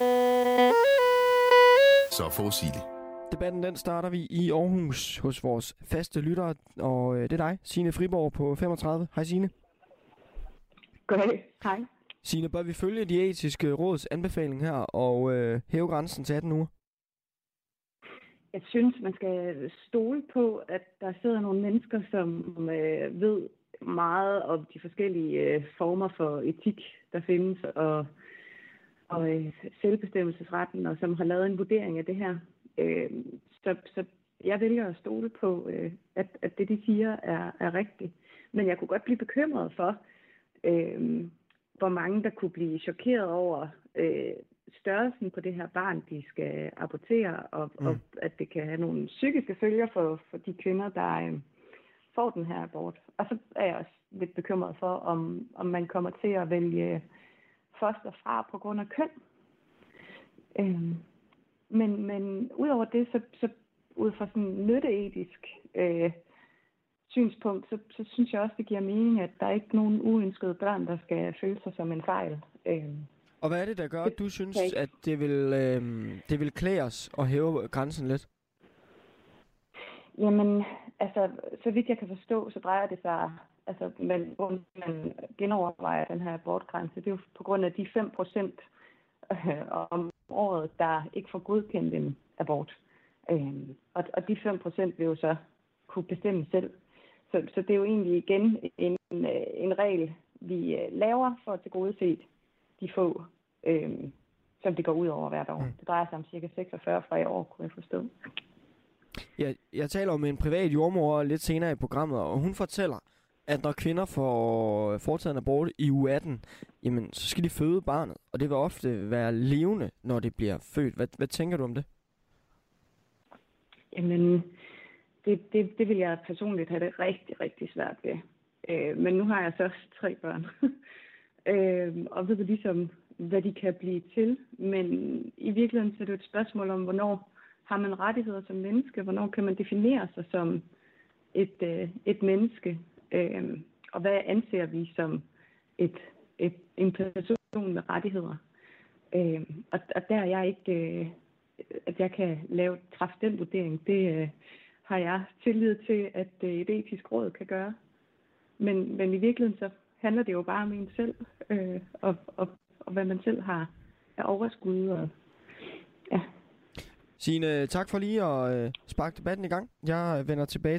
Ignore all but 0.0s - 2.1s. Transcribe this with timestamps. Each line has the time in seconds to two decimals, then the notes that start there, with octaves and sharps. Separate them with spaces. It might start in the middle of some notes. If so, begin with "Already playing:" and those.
Already playing: B3
0.45 B3
0.58 B3
0.71 A#4
0.84 C#5
0.98 B4
1.51 B4
1.77 C#5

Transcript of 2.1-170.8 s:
så forudsigeligt. Debatten den starter vi i Aarhus hos vores faste lyttere, og uh, det er dig, Signe Friborg på 35. Hej Signe. Goddag. Hej. Signe, bør vi følge de etiske råds anbefaling her og øh, hæve grænsen til 18 uger? Jeg synes, man skal stole på, at der sidder nogle mennesker, som øh, ved meget om de forskellige øh, former for etik, der findes, og, og øh, selvbestemmelsesretten, og som har lavet en vurdering af det her. Øh, så, så jeg vælger at stole på, øh, at, at det, de siger, er, er rigtigt. Men jeg kunne godt blive bekymret for, øh, hvor mange der kunne blive chokeret over øh, størrelsen på det her barn, de skal abortere, og, mm. og at det kan have nogle psykiske følger for, for de kvinder, der øh, får den her abort. Og så er jeg også lidt bekymret for, om, om man kommer til at vælge foster fra på grund af køn. Øh, men, men udover det, så, så ud fra sådan nytteetisk øh, synspunkt, så, så synes jeg også, det giver mening, at der er ikke nogen uønskede børn, der skal føle sig som en fejl. Øh, og hvad er det, der gør, at du synes, at det vil, øh, det vil klæde os at hæve grænsen lidt? Jamen, altså, så vidt jeg kan forstå, så drejer det sig, altså, man, man genovervejer den her abortgrænse, det er jo på grund af de 5 procent øh, om året, der ikke får godkendt en abort. Øh, og, og de 5 procent vil jo så kunne bestemme selv, så, så det er jo egentlig igen en, en regel, vi øh, laver for at tilgodese de få, øhm, som det går ud over hvert år. Mm. Det drejer sig om cirka 46 fra i år, kunne jeg forstå. Ja, jeg taler med en privat jordmor lidt senere i programmet, og hun fortæller, at når kvinder får foretaget en abort i uge 18, jamen, så skal de føde barnet, og det vil ofte være levende, når det bliver født. Hvad, hvad tænker du om det? Jamen, det, det, det vil jeg personligt have det rigtig, rigtig svært ved. Øh, men nu har jeg så tre børn. øh, og ved ligesom, hvad de kan blive til. Men i virkeligheden så er det jo et spørgsmål om, hvornår har man rettigheder som menneske? Hvornår kan man definere sig som et, øh, et menneske? Øh, og hvad anser vi som et, et, en person med rettigheder? Øh, og, og der er jeg ikke, øh, at jeg kan lave træffe den vurdering. Det øh, har jeg tillid til, at øh, et etisk råd kan gøre. Men, men i virkeligheden så handler det jo bare om en selv, øh, og, og, og hvad man selv har af overskud. Og, ja. Signe, tak for lige at øh, sparke debatten i gang. Jeg vender tilbage